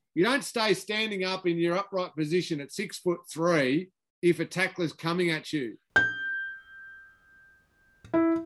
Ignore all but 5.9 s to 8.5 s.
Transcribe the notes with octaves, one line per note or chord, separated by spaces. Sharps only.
G6
E4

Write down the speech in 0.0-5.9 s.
you don't stay standing up in your upright position at six foot three if a tackler's coming at you.